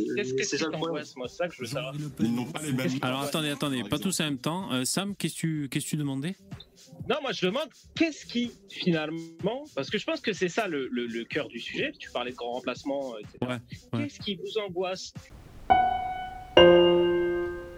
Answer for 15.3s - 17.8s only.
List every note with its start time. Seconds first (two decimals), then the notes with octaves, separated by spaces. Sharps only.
15.70 F#5
16.57 F3 C5 F7